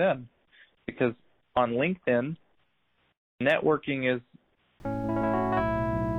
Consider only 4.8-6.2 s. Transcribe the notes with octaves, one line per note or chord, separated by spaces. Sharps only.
A2 C#4
A2
E4
C#4
A2 E4
F#4
A2
F#4
B1 E4
B2
B1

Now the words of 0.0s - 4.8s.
in because on LinkedIn, networking is